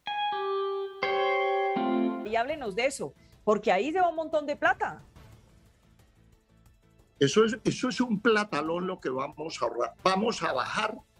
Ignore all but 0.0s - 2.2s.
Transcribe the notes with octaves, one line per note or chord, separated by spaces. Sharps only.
G#5
G4
G4 C5 C#5 G5
A3 C4 F4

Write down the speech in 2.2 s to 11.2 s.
Y háblenos de eso, porque ahí se va un montón de plata. Eso es, eso es un platalón lo que vamos a ahorrar. Vamos a bajar